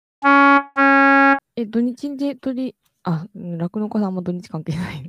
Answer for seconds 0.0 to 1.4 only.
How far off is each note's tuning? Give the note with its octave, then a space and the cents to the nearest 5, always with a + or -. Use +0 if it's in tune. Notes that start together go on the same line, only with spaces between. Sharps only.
C#4 +15
C#4 -15